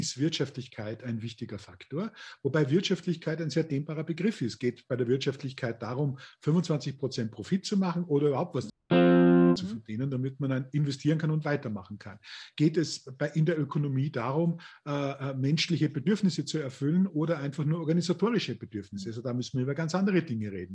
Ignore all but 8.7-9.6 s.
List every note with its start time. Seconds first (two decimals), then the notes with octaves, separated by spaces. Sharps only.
8.91 F3 C4